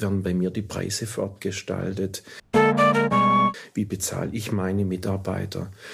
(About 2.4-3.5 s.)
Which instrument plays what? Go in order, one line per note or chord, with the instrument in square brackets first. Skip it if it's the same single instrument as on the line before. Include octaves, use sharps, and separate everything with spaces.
[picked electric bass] D3 G#3 A#3 [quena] A4
[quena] D5
A#4
[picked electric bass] B2 G3 G#3 [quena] C#6